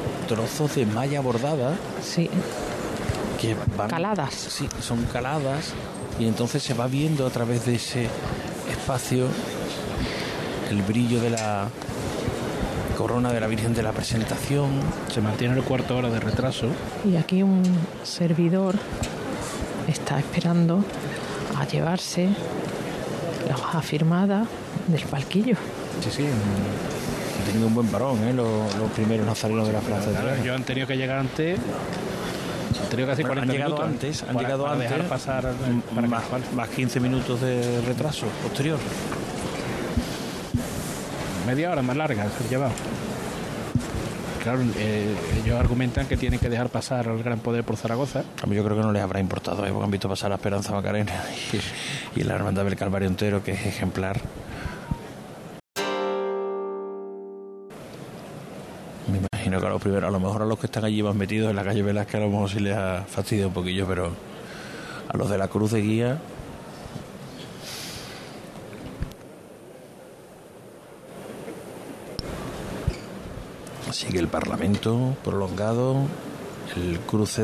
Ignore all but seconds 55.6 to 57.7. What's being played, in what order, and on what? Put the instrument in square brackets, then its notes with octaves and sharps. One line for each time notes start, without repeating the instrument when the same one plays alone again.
[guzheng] G3 A#3 D4 E4 G4 C5